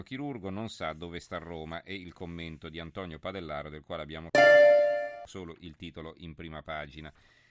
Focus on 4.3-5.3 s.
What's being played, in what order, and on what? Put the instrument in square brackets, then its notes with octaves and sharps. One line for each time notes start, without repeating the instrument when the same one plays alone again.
[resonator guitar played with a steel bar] D5 F5